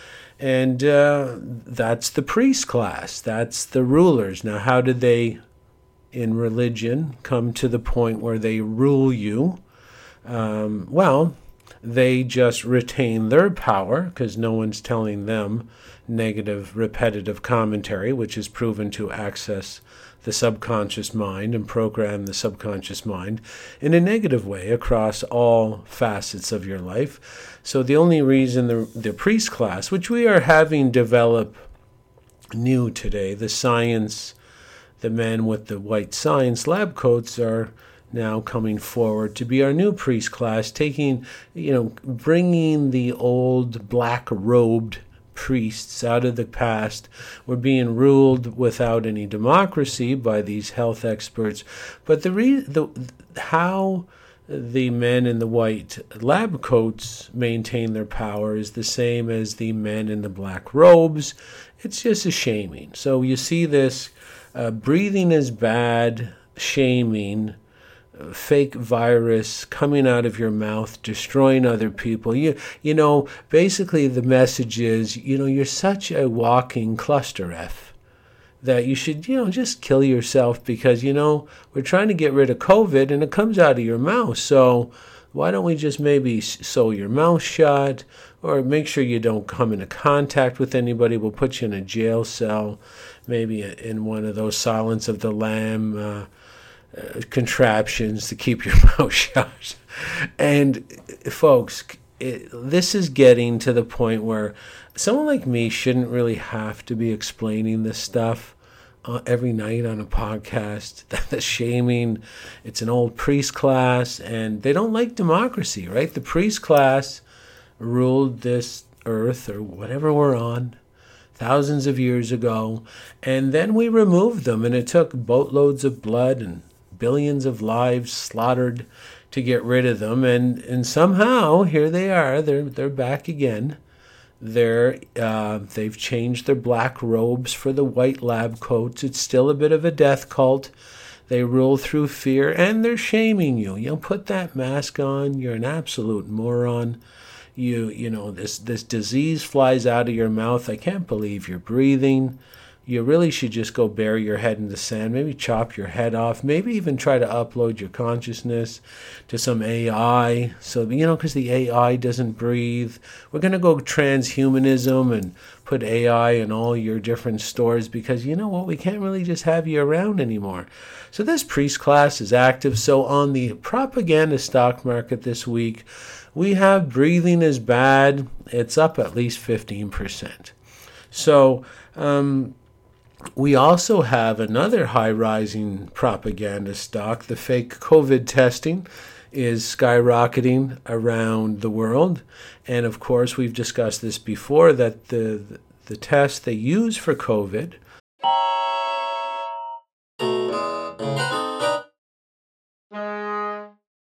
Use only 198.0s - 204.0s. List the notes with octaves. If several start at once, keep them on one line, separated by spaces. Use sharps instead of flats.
C#5 E5 G5 A#5 F#7
B2 A3 A#5
E2 G#3
A2 C#3
B4 C5 F#5 G5 A#5 C6
C4 D#4 A4
D4 D#4 B4 D5 G5 A#5
G#3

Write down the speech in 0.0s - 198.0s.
And uh, that's the priest class. That's the rulers. Now, how did they, in religion, come to the point where they rule you? Um, well, they just retain their power because no one's telling them negative, repetitive commentary, which is proven to access the subconscious mind and program the subconscious mind in a negative way across all facets of your life. So, the only reason the, the priest class, which we are having develop new today, the science, the men with the white science lab coats are now coming forward to be our new priest class, taking, you know, bringing the old black robed priests out of the past were being ruled without any democracy by these health experts. But the, re- the how the men in the white lab coats maintain their power is the same as the men in the black robes. It's just a shaming. So you see this uh, breathing is bad, shaming fake virus coming out of your mouth, destroying other people. You, you know, basically the message is, you know, you're such a walking cluster F that you should, you know, just kill yourself because, you know, we're trying to get rid of COVID and it comes out of your mouth. So why don't we just maybe sew your mouth shut? or make sure you don't come into contact with anybody. We'll put you in a jail cell, maybe in one of those Silence of the Lamb uh, uh, contraptions to keep your mouth shut. And folks, it, this is getting to the point where someone like me shouldn't really have to be explaining this stuff uh, every night on a podcast. the shaming, it's an old priest class, and they don't like democracy, right? The priest class ruled this earth or whatever we're on thousands of years ago, and then we removed them, and it took boatloads of blood and billions of lives slaughtered to get rid of them, and and somehow here they are. They're they're back again. They're uh, they've changed their black robes for the white lab coats. It's still a bit of a death cult. They rule through fear, and they're shaming you. You know, put that mask on. You're an absolute moron. You you know this this disease flies out of your mouth. I can't believe you're breathing you really should just go bury your head in the sand, maybe chop your head off, maybe even try to upload your consciousness to some AI. So, you know, because the AI doesn't breathe. We're going to go transhumanism and put AI in all your different stores because, you know what, we can't really just have you around anymore. So, this priest class is active. So, on the propaganda stock market this week, we have breathing is bad. It's up at least 15%. So, um, we also have another high rising propaganda stock. The fake COVID testing is skyrocketing around the world. And of course, we've discussed this before that the, the test they use for COVID